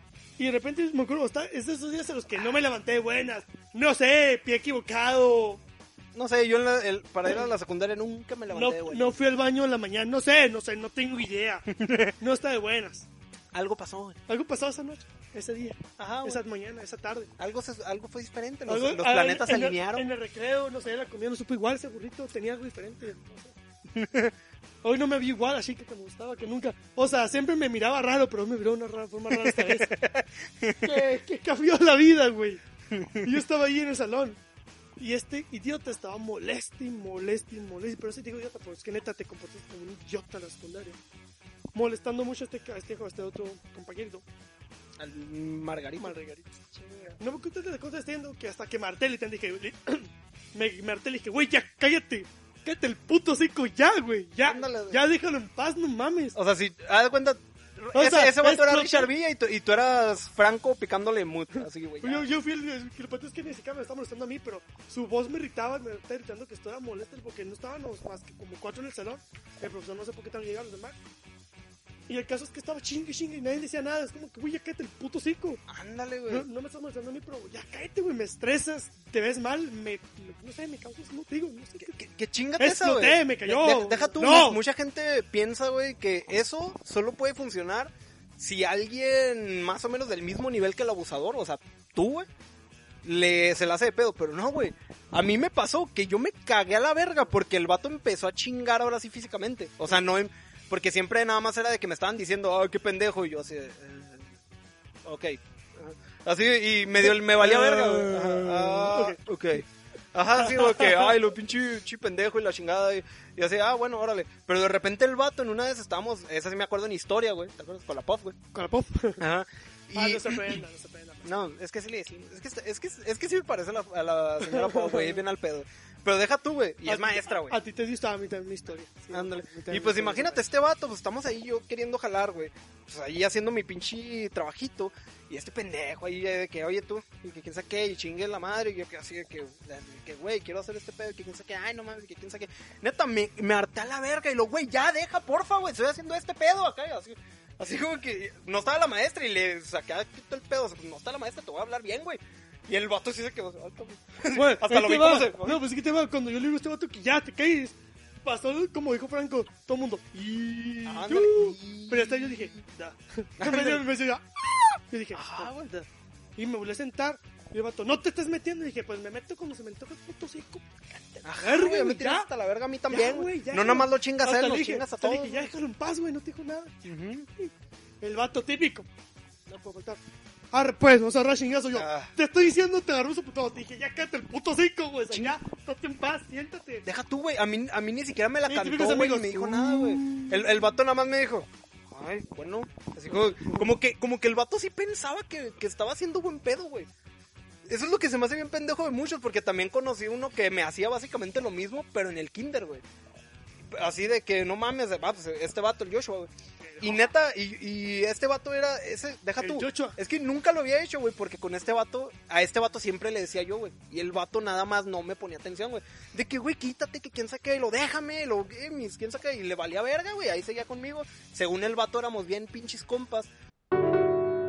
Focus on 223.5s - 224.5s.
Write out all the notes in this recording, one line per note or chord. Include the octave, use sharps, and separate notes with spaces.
G2 D3 F#4
E4
F#4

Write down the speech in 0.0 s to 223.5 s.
y de repente me acuerdo, está, es de esos días en los que no me levanté de buenas. No sé, pie equivocado. No sé, yo en la- el- para ir a la secundaria nunca me levanté, No, güey. no fui al baño en la mañana. No sé, no sé, no tengo idea. No está de buenas. Algo pasó. Algo pasó esa noche, ese día, Ajá, güey. esa mañana, esa tarde. Algo, se- algo fue diferente, los, Algo- los ah, planetas se el- alinearon. En el recreo, no sé, la comida no supo igual, ese burrito tenía algo diferente. no sé. Hoy no me vi igual, así que me gustaba que nunca. O sea, siempre me miraba raro, pero me miró una rara, forma rara esta vez. que, que cambió la vida, güey. Yo estaba ahí en el salón. Y este idiota estaba molesto y molesto y molesto. Pero ese digo idiota, pues es que neta te comportaste como un idiota en la secundaria. Molestando mucho a este, a este, a este otro compañerito. Al Margarito. Margarito. No me cuentes de cosas diciendo que hasta que Martel te dije, me Martel dije, güey, ya cállate. Cállate el puto hocico ya, güey. Ya, Ándale, ya déjalo en paz, no mames. O sea, si, haz de cuenta, O ese, sea, ese vato era Richard Villa y tú, y tú eras Franco picándole mut, así, güey. Yo, yo fui el, el, el pato es que ni siquiera me estaba molestando a mí, pero su voz me irritaba, me estaba irritando que estaba molesto porque no estábamos más que como cuatro en el salón. El profesor no sé por qué tan llegaron los demás. Y el caso es que estaba chingue, chingue y nadie decía nada. Es como que, güey, ya cállate el puto hocico. Ándale, güey. No, no me estás molestando a mí, pero ya cállate, güey, me estresas, te ves mal, me, no sé, me causas, no te digo, no sé qué. Que, que chingate esa, Exploté, güey. me cayó. De- de- deja tú, No. mu- mucha gente piensa, güey, que eso solo puede funcionar si alguien más o menos del mismo nivel que el abusador, o sea, tú, güey, le, se la hace de pedo, pero no, güey. A mí me pasó que yo me cagué a la verga porque el vato empezó a chingar ahora sí físicamente. O sea, no, em- porque siempre nada más era de que me estaban diciendo, ay, qué pendejo, y yo así, de, eh, ok. Así, y me, dio, me valía verga. Ajá, ah, ok. Ajá, sí, güey, que, ay, lo pinche, chi pendejo y la chingada. Y, y así, ah, bueno, órale. Pero de repente el vato en una vez estábamos, esa sí me acuerdo en historia, güey. ¿Te acuerdas? Con la pop, güey. Con la pop. Ajá. Y, Ah, no se prenda, no se prenda. no, es que sí le decimos. Es que, es que, es que sí me parece a la, a la señora Pop, güey, bien al pedo. Pero deja tú, güey. Y A es ti- maestra, güey. A ti te dio a mí también mi historia. Sí, Ándale. Y pues imagínate, este vato, pues estamos ahí yo queriendo jalar, güey. Pues ahí haciendo mi pinche trabajito. Y este pendejo ahí de que, oye tú, y que quién sabe qué, y chingue la madre, y yo que así de que, güey, quiero hacer este pedo, y que quién sabe qué, ay, no mames, que quién sabe qué. Neta, me, me harté a la verga, y lo, güey, ya deja, porfa, güey, estoy haciendo este pedo acá, y así. Así como que no estaba la maestra y le saqué el pedo. sea, No está la maestra, te voy a hablar bien, güey. Y el vato sí se quedó. Bueno, Hasta lo vi va. como se. No, pues es que te va. Cuando yo le digo a este vato que ya te caes, pasó como dijo Franco, todo el mundo. Y tú. Pero hasta yo dije, da. Me decía, "Ah". Yo dije, ah, güey, da. Y me volví a sentar. Y el vato, no te estés metiendo. Y dije, pues me meto como se me toca el puto cico. Ajá, güey, me tiras hasta la verga a mí también, güey. No nada más lo chingas a él, lo chingas a le todos. dije, ya déjalo en paz, güey, no te dijo nada. El vato típico. No puedo faltar. Arre, pues, vamos a agarrar chingazo yo. Ah. Te estoy diciendo, te agarró su puto. Te dije, ya cállate el puto cico, güey. O sea, ya, estate en paz, siéntate. Deja tú, güey. A mí, a mí ni siquiera me la Sí, cantó, güey, ni me dijo nada, güey. El, el vato nada más me dijo, ay, bueno. Así como, como que, como que el vato sí pensaba que, que estaba haciendo buen pedo, güey. Eso es lo que se me hace bien pendejo de muchos, porque también conocí uno que me hacía básicamente lo mismo, pero en el kinder, güey. Así de que no mames, ah, pues, este vato, el Joshua, güey. Y neta, y, y este vato era ese, deja El tú. Es que nunca lo había hecho, güey, porque con este vato, a este vato siempre le decía yo, güey. Y el vato nada más no me ponía atención, güey. De que, güey, quítate, que quién saque, lo déjame, lo, eh, mis, quién saque, y le valía verga, güey, ahí seguía conmigo. Según el vato éramos bien pinches compas.